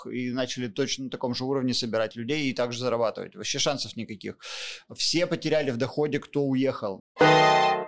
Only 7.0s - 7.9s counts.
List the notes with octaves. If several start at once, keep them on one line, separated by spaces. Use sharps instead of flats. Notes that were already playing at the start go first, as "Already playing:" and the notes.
D#3 F#3 A3 B4 D#5 G5 A5 C6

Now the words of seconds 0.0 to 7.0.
и начали точно на таком же уровне собирать людей и также зарабатывать. Вообще шансов никаких. Все потеряли в доходе, кто уехал.